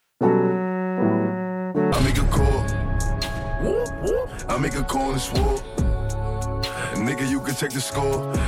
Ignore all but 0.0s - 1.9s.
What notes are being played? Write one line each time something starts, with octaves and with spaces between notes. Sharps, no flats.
B2 F#3 G3 C#4 F#4 A4
A2 G3 B3
D3 F#3 A3